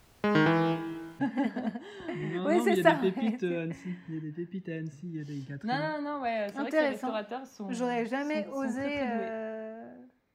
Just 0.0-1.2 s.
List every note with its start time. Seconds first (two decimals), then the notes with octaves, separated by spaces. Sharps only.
0.24 G#3
0.35 D#3
0.46 E3